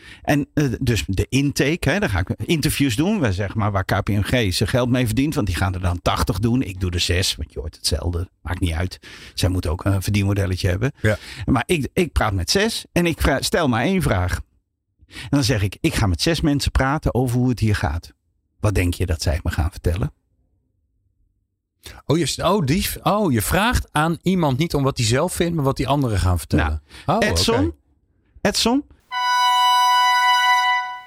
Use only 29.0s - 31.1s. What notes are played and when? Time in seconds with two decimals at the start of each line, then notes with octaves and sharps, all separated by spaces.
29.12 F#5 B5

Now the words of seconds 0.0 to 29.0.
En eh, dus de intake, hè, dan ga ik interviews doen. Zeggen maar waar KPMG zijn geld mee verdient. Want die gaan er dan 80 doen. Ik doe er 6, want je hoort hetzelfde. Maakt niet uit. Zij moeten ook een verdienmodelletje hebben. Ja. Maar ik, ik praat met zes en ik vra- stel maar één vraag. En dan zeg ik, ik ga met zes mensen praten over hoe het hier gaat. Wat denk je dat zij me gaan vertellen? Oh je, oh, die, oh, je vraagt aan iemand niet om wat hij zelf vindt, maar wat die anderen gaan vertellen. oh, Edson. Edson,